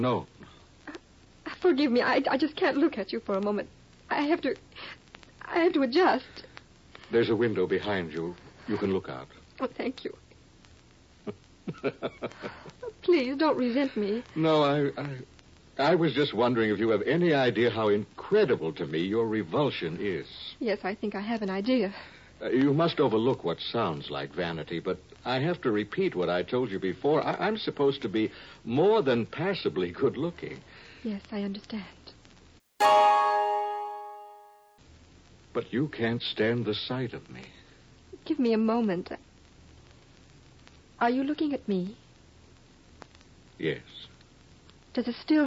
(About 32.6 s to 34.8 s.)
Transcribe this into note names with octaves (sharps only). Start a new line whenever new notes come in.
G#4 D#5 A#5 C#6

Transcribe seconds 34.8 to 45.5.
but you can't stand the sight of me. Give me a moment. Are you looking at me? Yes. Does it still